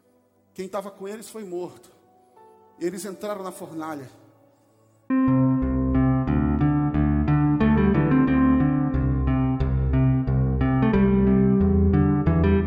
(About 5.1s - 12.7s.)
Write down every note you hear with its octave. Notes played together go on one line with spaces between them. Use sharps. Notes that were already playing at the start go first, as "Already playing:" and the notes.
Already playing: C4
C3
C2
C3
D2
D3
D2
D3
D2 A3
G3
D3 E3
C4
D2 C4
D3
C2
C3
C2
C3
C2
C3
A3
C2 G3
C3
E2
D3
E2 E3
G3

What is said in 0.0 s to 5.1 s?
Quem estava com eles foi morto. Eles entraram na fornalha.